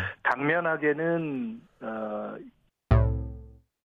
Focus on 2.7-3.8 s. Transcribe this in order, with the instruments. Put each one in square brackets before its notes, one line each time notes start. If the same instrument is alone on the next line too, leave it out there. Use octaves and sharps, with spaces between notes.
[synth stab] C2 A2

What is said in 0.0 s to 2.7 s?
당면하게는 어,